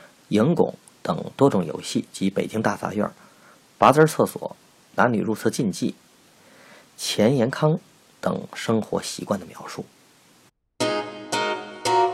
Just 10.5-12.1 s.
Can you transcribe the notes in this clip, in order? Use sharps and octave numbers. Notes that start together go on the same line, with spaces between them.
A#2 G#3 D#4 G#4
G#3 D#4 F#4 A#4
A#2 A#3 F#4 A#4